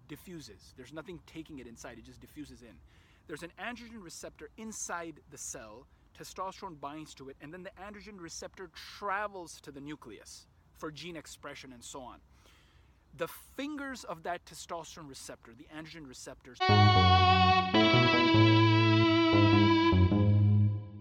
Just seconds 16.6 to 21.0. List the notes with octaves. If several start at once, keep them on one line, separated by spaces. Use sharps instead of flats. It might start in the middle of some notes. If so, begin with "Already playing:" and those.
Already playing: F#4
G#2
F#2
A2 E4
B2
B2
A2
G#2
G#2
F#2
G#2